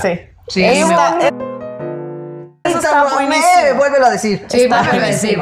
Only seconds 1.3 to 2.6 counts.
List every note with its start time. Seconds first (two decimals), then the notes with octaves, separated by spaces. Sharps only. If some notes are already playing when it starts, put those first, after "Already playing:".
Already playing: B2 G#3 B3
1.40 C5
1.61 D#5
1.79 D3 F3 B3 D#5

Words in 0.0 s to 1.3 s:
Sí. Sí, está, gusta.